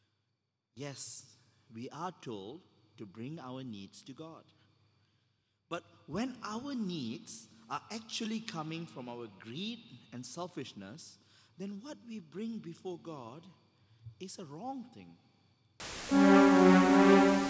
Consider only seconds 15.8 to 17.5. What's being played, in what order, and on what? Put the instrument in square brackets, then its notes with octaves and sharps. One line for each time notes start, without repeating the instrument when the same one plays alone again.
[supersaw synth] G3 [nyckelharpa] C#4
[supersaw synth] F#3
[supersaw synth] G3 [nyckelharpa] C#4